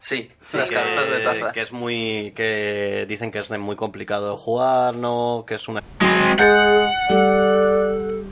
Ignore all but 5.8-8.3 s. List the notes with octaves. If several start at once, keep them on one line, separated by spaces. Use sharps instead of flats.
F#3 G#3 C4
G#3 G#4 F#5 G6 A6 C#7
G3 A4 D5